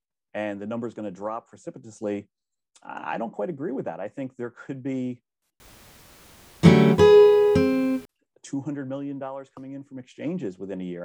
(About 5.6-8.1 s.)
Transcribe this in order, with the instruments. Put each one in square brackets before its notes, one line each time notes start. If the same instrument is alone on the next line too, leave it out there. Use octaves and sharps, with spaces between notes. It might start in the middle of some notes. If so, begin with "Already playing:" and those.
[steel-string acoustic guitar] D3 F#3 G3 A3 C#4 G4
G#4 B4
C4